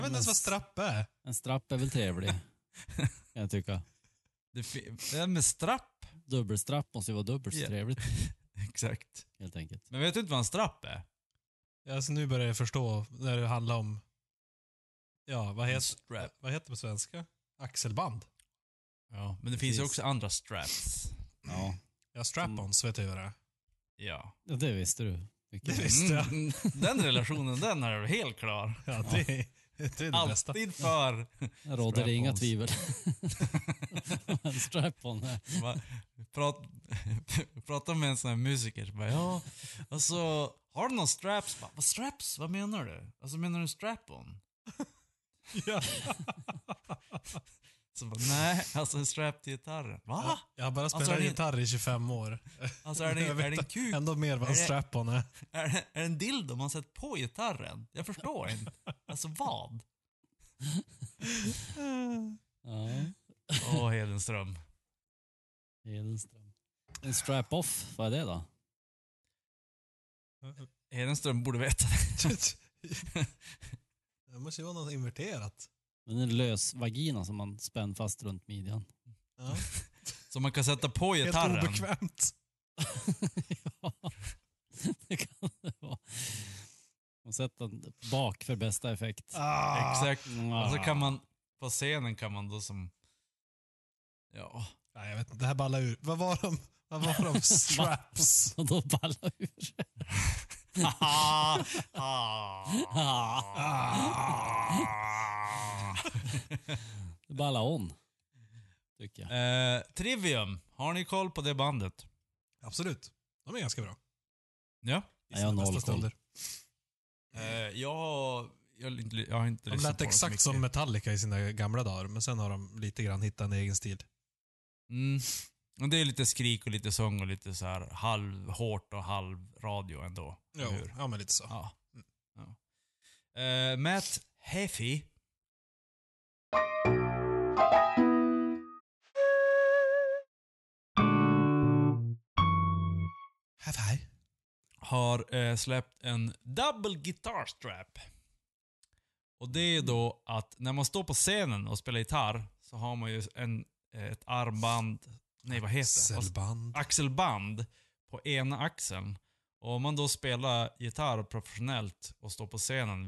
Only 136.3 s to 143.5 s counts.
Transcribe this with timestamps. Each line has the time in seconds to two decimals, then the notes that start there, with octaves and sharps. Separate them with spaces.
136.53 D#5 C6 D6 A#6
136.85 B1 D7
137.57 E5 F5 G5 C6 D#6
137.72 E5 G5 G#5 B5 D#6 A#6
137.97 B3 E4
139.16 C#5
140.97 A#2 D3 G#3 A3 F#4 D6
141.63 A#2
142.38 F#2 E3 C#6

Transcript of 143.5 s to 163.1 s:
har eh, släppt en double guitar strap. Och det är då att när man står på scenen och spelar gitarr så har man ju en, eh, ett armband, nej vad heter det? Cellband. axelband på ena axeln. Och om man då spelar gitarr professionellt och står på scenen